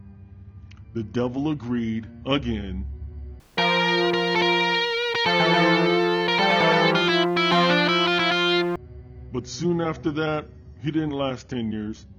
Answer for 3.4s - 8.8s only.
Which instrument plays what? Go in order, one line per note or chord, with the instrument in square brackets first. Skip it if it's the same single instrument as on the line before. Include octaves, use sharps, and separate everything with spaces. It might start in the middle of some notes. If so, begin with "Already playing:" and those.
[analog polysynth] F3 [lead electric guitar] A#4
[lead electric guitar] A#4
A4
A#4
A#4
[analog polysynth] F3 [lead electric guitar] A4
[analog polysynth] E3
F3
[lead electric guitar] A#4
[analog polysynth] G3 [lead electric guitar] A4
[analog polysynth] F3
E3
F3
[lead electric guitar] F4
E4
E4
[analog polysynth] F3 [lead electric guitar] C4
[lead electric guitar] D4
E4
F4
E4
F4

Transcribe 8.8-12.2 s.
but soon after that, he didn't last 10 years.